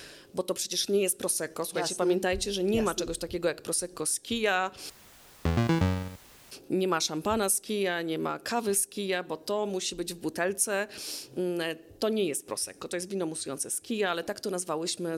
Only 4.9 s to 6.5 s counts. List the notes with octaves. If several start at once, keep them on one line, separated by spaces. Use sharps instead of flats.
E2
A#2
E3
F#2